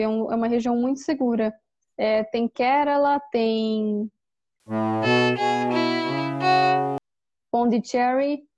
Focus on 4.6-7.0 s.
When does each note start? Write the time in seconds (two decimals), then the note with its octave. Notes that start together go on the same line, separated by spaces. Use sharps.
4.69 A2
5.03 B2 A4
5.37 B2 G#4
5.72 E4
6.07 C#3
6.42 F#4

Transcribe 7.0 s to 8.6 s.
Pondicherry,